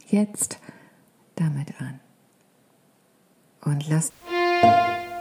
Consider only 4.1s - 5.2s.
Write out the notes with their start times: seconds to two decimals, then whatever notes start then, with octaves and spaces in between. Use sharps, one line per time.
4.25 F4
4.63 F5